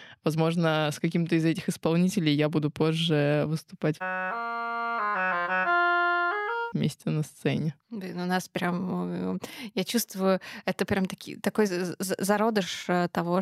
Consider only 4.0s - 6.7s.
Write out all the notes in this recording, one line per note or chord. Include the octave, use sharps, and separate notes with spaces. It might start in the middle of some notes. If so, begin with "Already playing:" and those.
Already playing: F#3
A#3
G#3
F#3
F3
F#3
F4
G#4
A#4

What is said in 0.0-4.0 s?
возможно, с каким-то из этих исполнителей я буду позже выступать